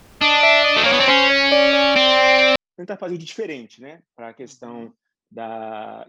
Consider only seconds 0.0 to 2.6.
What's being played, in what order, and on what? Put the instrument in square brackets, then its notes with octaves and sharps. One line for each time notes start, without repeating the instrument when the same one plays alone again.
[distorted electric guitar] D4 [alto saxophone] D#5
[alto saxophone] E5
D#5
[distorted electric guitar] A3
[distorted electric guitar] A#3 [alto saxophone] C#5
[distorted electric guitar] B3
C4
[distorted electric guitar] C#4 [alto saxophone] C5
[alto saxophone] C#5
D5
D5
[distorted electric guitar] C4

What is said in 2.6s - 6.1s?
tentar fazer de diferente, né? Para a questão uhum. da...